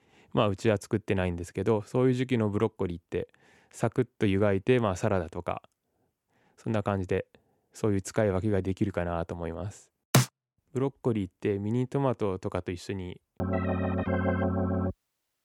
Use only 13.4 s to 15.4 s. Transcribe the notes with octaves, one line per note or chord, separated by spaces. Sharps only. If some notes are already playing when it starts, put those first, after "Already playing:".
Already playing: F#2 F#3 A3 C4
E5
D#5
D#5
F#2 F#3 A3 C4 C5